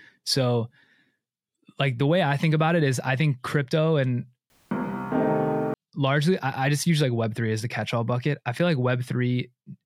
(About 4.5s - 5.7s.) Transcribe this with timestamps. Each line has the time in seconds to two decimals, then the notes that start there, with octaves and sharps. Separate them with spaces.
4.71 C2
5.11 C3 D#3 A3 D#4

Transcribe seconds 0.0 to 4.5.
so like the way i think about it is i think crypto and